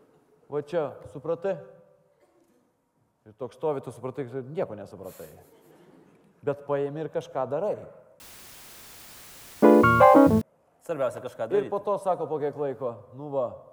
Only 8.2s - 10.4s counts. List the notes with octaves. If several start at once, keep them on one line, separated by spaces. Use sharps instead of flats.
A3 D4 F4 G#4 B4
E2 A#2 C#6 F6
C5 D5 G5 G#5 C6
C#4 D#4 B4
E2 G#2 A3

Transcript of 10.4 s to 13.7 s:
Svarbiausia kažką Ir daryti. po to sako po kiek laiko, nu va,